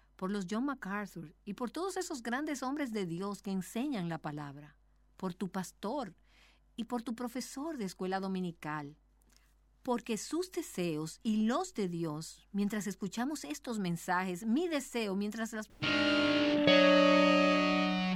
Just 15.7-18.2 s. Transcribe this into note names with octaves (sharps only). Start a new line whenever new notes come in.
D#3 G#3 D4 F6
F#3 C#5 D#5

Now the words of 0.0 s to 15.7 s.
por los John MacArthur y por todos esos grandes hombres de Dios que enseñan la palabra, por tu pastor y por tu profesor de escuela dominical, porque sus deseos y los de Dios, mientras escuchamos estos mensajes, mi deseo mientras las